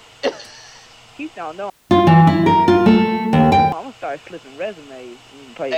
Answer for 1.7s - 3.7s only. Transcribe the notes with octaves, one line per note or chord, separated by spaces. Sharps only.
F4
E3
E4
A#4
F4
A3
D#2
G5